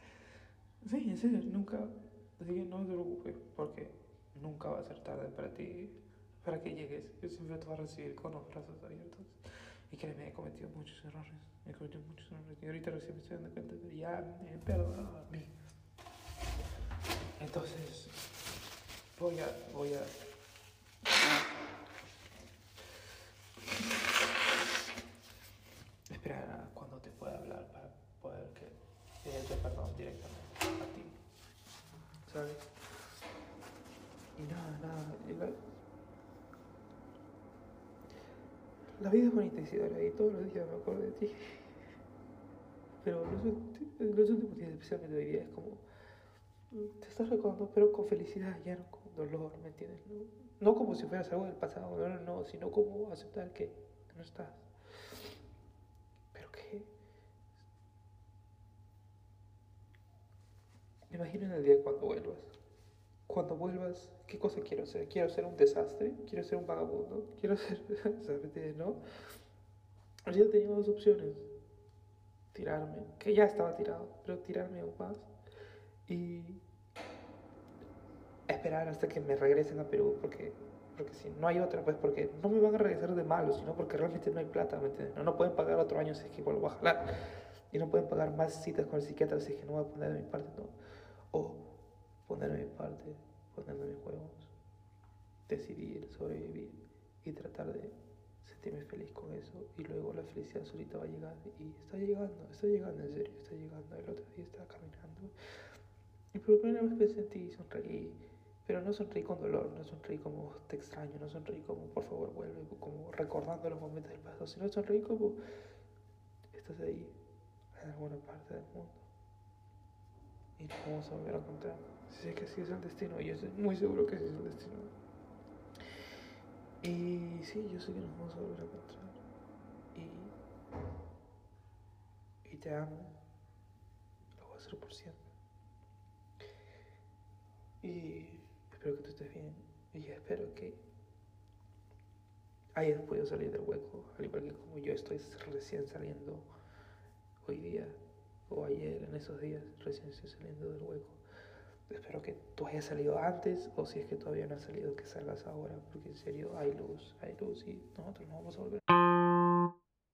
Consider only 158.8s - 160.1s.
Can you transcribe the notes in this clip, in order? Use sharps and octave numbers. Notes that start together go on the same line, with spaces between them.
F3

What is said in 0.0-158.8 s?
Sí, en serio, nunca. Así que no te preocupes, porque nunca va a ser tarde para ti para que llegues. Yo siempre te voy a recibir con los brazos abiertos. Y créeme, he cometido muchos errores. He cometido muchos errores. Y ahorita recién me estoy dando cuenta de ya me he perdonado a mí. Entonces, voy a, voy a esperar a cuando te pueda hablar para poder que te perdón directamente a ti. ¿Sabes? Y nada, nada. La vida es bonita, Isidora, y todos los días me acuerdo de ti. Pero los, los últimos días, especialmente hoy día, es como. Te estás recordando, pero con felicidad, ya no con dolor, ¿me entiendes? No, no como si fueras algo del pasado, no, no, no, sino como aceptar que no estás. Pero que. Me imagino el día cuando vuelvas cuando vuelvas, ¿qué cosa quiero hacer? ¿Quiero ser un desastre? ¿Quiero ser un vagabundo? ¿Quiero ser, ¿sabes? ¿No? Yo tenía dos opciones. Tirarme, que ya estaba tirado, pero tirarme aún más. Y esperar hasta que me regresen a Perú, porque, porque si no hay otra, pues porque no me van a regresar de malo, sino porque realmente no hay plata, ¿me entiendes? No, no pueden pagar otro año si es que vuelvo a jalar. Y no pueden pagar más citas con el psiquiatra si es que no voy a poner de mi parte, ¿no? O poner mi parte, ponerme mis huevos, decidir, sobrevivir y tratar de sentirme feliz con eso. Y luego la felicidad solita va a llegar. Y está llegando, está llegando en serio, está llegando. El otro día estaba caminando y por primera vez ti y sonreí, pero no sonreí con dolor, no sonreí como te extraño, no sonreí como por favor vuelve, como recordando los momentos del pasado, sino sonreí como estás ahí en alguna parte del mundo y nos vamos a volver a encontrar. Si es que así es el destino, y yo estoy muy seguro que así es el destino. Y sí, yo sé que nos vamos a volver a encontrar. Y, y te amo. Lo voy a hacer por siempre. Y espero que tú estés bien. Y espero que hayas podido salir del hueco, al igual que como yo estoy recién saliendo hoy día o ayer, en esos días, recién estoy saliendo del hueco. Espero que tú hayas salido antes o si es que todavía no has salido, que salgas ahora, porque en serio hay luz, hay luz y nosotros nos vamos a volver